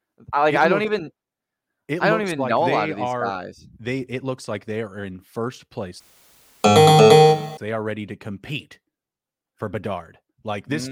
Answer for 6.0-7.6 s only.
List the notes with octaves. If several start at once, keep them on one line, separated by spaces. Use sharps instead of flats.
G#2
D#3
D#3
A2
D#3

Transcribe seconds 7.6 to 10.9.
They are ready to compete for Bedard. Like this Mhm.